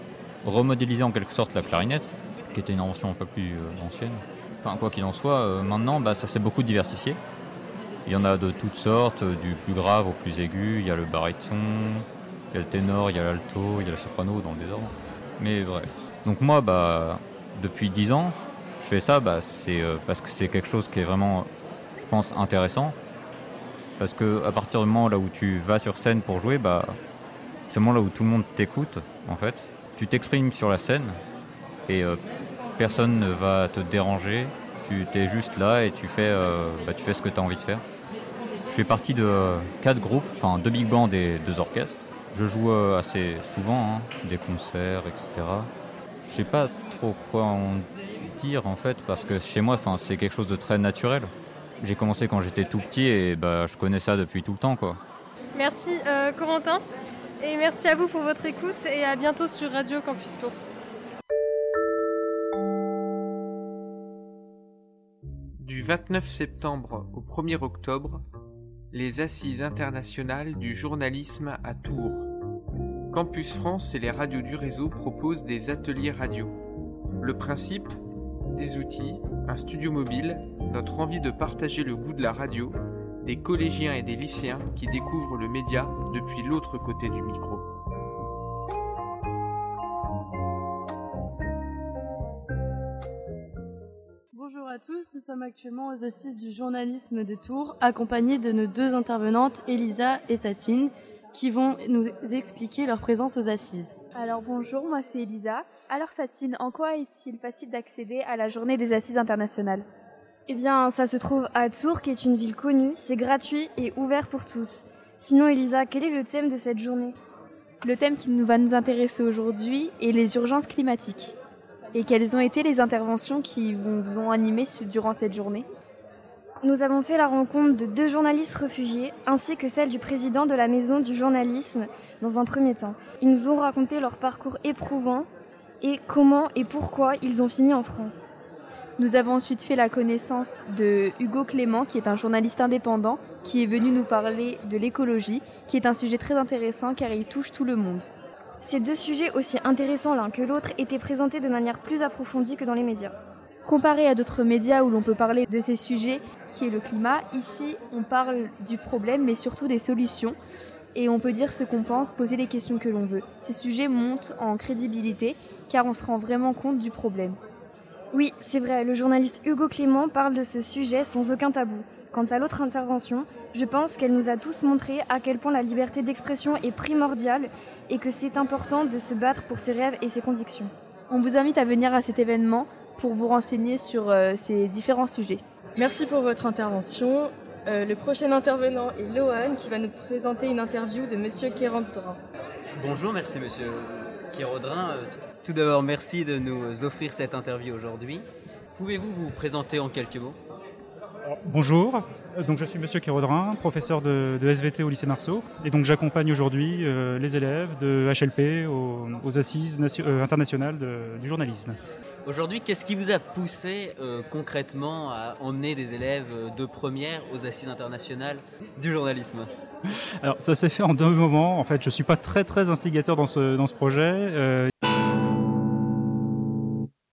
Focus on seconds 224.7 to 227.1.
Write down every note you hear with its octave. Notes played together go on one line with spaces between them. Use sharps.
C#2 A2 B4 A5 B5